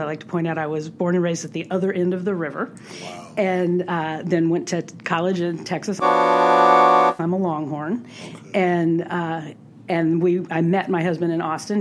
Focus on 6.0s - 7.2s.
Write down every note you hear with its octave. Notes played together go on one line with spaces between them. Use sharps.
F3 B3 D4 F#4 C#5 D6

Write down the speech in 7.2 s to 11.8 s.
I'm a Longhorn, and uh, and we I met my husband in Austin.